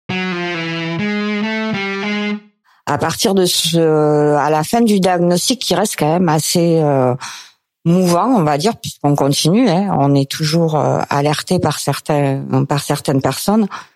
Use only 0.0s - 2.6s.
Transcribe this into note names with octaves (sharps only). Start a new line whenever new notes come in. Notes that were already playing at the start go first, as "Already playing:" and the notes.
F#3
F3
E3
G#3
A3
G3
G#3